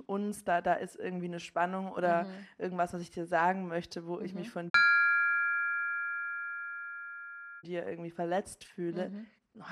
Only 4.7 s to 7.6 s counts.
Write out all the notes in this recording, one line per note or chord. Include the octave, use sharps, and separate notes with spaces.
F6 G#6 D7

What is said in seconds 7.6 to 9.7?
dir irgendwie verletzt fühle. Mhm. Noch